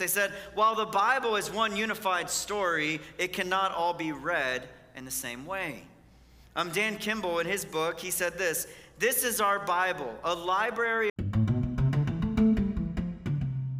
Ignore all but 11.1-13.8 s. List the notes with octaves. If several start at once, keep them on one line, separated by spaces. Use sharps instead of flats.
G2
A2
B2
B2
C3
D3
E3
A3
A3
G3
E3
F3
D3
C3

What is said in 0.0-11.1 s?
They said, while the Bible is one unified story, it cannot all be read in the same way. Um, Dan Kimball, in his book, he said this This is our Bible, a library